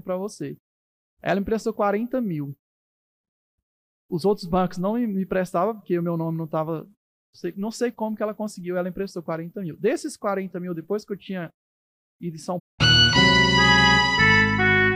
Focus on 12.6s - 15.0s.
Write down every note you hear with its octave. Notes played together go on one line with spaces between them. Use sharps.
D#2 A#2 A#3 F#6
C#2 C3 F#3 B5
G#4
G#1 A4
F#4